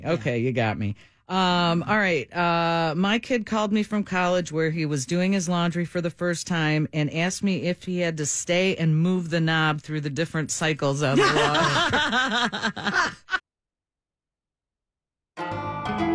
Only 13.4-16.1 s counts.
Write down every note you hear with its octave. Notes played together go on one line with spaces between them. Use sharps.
G#2 F3 A5
G#1 D4
E1 G#3 B3
E4 G#4 F5